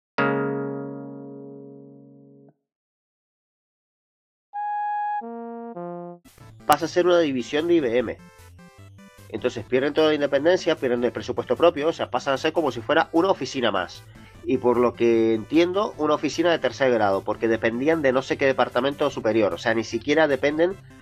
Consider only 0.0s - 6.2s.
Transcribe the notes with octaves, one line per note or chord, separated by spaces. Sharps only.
C#3 G#3 A#3
G#5
A#3
F3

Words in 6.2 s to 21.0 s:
pasa a ser una división de IBM. Entonces pierden toda la independencia, pierden el presupuesto propio, o sea, pasan a ser como si fuera una oficina más. Y por lo que entiendo, una oficina de tercer grado, porque dependían de no sé qué departamento superior, o sea, ni siquiera dependen,